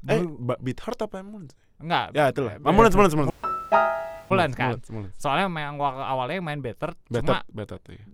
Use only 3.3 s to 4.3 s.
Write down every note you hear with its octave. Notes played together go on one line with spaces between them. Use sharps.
E6
E5 G5 G#5 A#5 D#6 F6